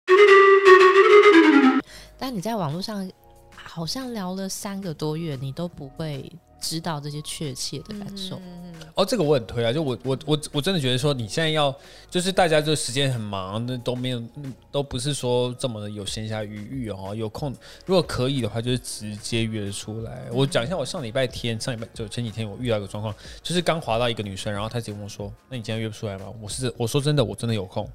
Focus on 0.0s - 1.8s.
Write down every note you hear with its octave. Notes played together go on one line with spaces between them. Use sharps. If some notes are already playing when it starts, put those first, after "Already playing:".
F#4
G#4
G4
F#4
F#4
G4
A4
G#4
G#4
E4
D#4
C#4
C4